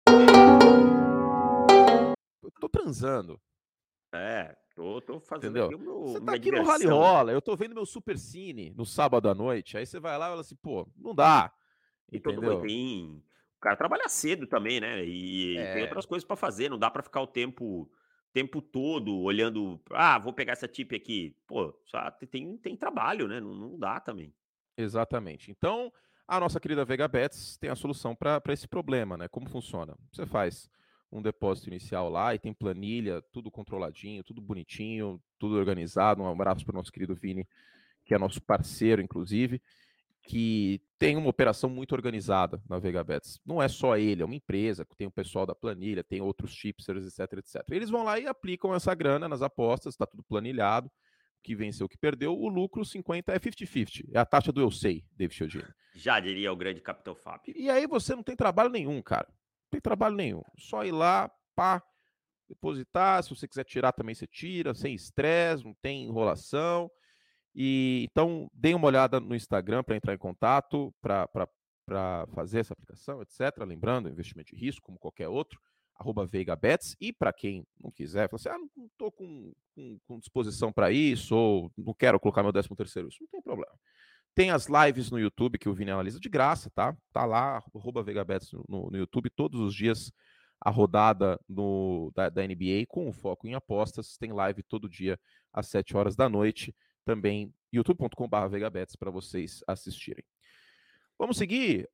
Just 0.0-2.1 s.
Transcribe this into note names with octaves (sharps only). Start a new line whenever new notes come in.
B3 A#4
A#4
B3 G4
C#4
B3 A#4
G4
A#3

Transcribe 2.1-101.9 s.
eu tô transando. É, tô, tô fazendo Entendeu? Meu, você tá aqui diversão. no Rally Rola, eu tô vendo meu Super Cine no sábado à noite. Aí você vai lá e fala assim, pô, não dá. E entendeu? todo mundo tem. O cara trabalha cedo também, né? E é... tem outras coisas para fazer, não dá para ficar o tempo tempo todo olhando, ah, vou pegar essa tip aqui. Pô, só tem, tem trabalho, né? Não, não dá também. Exatamente. Então, a nossa querida Vega Bets tem a solução para esse problema, né? Como funciona? Você faz um depósito inicial lá e tem planilha, tudo controladinho, tudo bonitinho, tudo organizado. Um abraço para o nosso querido Vini, que é nosso parceiro, inclusive que tem uma operação muito organizada na Vegabets. Não é só ele, é uma empresa, tem o pessoal da planilha, tem outros chipsters, etc, etc. Eles vão lá e aplicam essa grana nas apostas, está tudo planilhado, que venceu, que perdeu, o lucro 50 é 50-50, é a taxa do eu sei, David Chiodini. Já diria o grande Capitão Fábio. E aí você não tem trabalho nenhum, cara. Não tem trabalho nenhum. Só ir lá, pá, depositar, se você quiser tirar também você tira, sem estresse, não tem enrolação. E então deem uma olhada no Instagram para entrar em contato, para fazer essa aplicação, etc. Lembrando, investimento de risco, como qualquer outro, arroba VeigaBets. E para quem não quiser, fala assim, ah, não estou com, com, com, disposição para isso, ou não quero colocar meu 13 terceiro, isso não tem problema. Tem as lives no YouTube que o Vini analisa de graça, tá? Tá lá, arroba VeigaBets no, no YouTube, todos os dias a rodada no, da, da NBA com foco em apostas. Tem live todo dia às 7 horas da noite também youtube.com.br Vegabets para vocês assistirem. Vamos seguir.